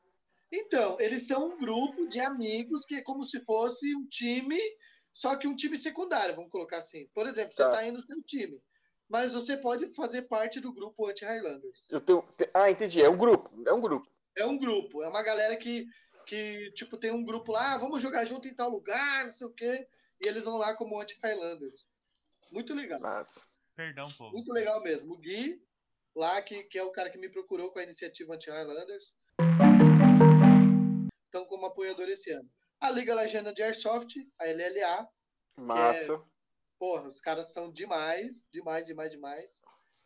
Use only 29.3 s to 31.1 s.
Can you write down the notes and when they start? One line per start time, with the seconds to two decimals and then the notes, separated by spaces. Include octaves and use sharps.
29.39 E3
29.60 G3 A#3 D4
29.80 D#3 D4
30.00 G3 B3
30.20 D#3
30.41 G3 B3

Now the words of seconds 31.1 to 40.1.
estão como apoiador esse ano. A Liga Lajana de Airsoft, a LLA, Massa. Porra, os caras são demais, demais, demais, demais.